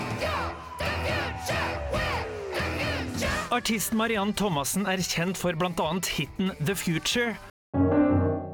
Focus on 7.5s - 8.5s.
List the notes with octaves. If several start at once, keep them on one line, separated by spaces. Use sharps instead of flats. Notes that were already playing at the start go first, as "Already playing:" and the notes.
F#2 D#3 C#4
C4 D4
F#2 D#3